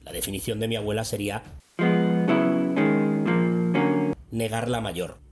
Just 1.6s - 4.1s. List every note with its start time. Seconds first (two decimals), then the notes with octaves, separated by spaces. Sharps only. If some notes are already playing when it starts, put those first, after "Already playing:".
1.79 F3 G#3 B3
2.28 C#3 F#3 B3 E4
2.76 D#3 G#3 C#4
3.26 A#2 F3 A#3
3.74 D3 F#3 A#3 C#4